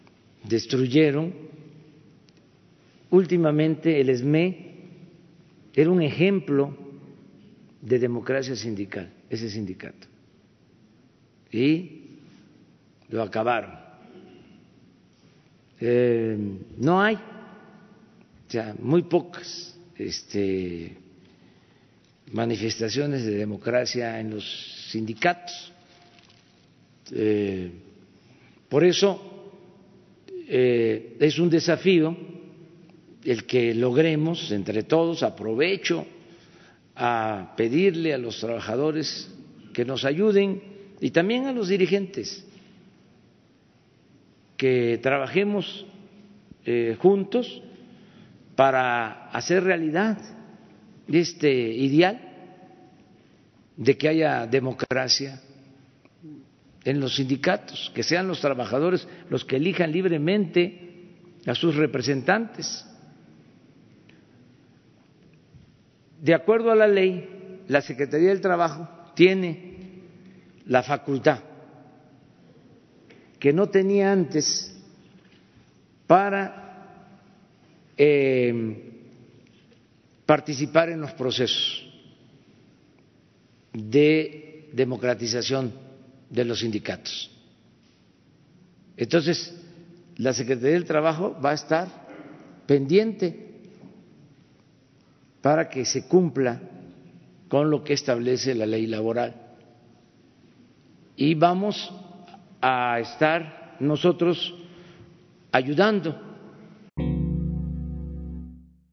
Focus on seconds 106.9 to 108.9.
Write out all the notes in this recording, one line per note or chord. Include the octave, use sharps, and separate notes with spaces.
C#2 D3 F3 B3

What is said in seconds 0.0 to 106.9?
destruyeron. Últimamente el ESME era un ejemplo de democracia sindical, ese sindicato. Y lo acabaron. Eh, no hay, sea, muy pocas este, manifestaciones de democracia en los sindicatos. Eh, por eso eh, es un desafío el que logremos entre todos, aprovecho a pedirle a los trabajadores que nos ayuden y también a los dirigentes que trabajemos eh, juntos para hacer realidad este ideal de que haya democracia en los sindicatos, que sean los trabajadores los que elijan libremente a sus representantes. De acuerdo a la ley, la Secretaría del Trabajo tiene la facultad que no tenía antes para eh, participar en los procesos de democratización de los sindicatos. Entonces, la Secretaría del Trabajo va a estar pendiente para que se cumpla con lo que establece la ley laboral. Y vamos a estar nosotros ayudando